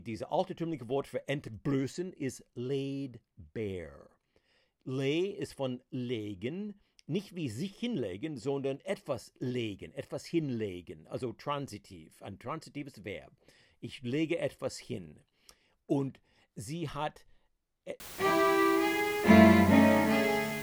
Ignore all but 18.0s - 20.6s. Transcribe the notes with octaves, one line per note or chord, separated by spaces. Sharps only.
E4 G4
G#4
F#2 F3 G3 A3 E4 F4
D3 A3 C#4 D#4
A3 G#4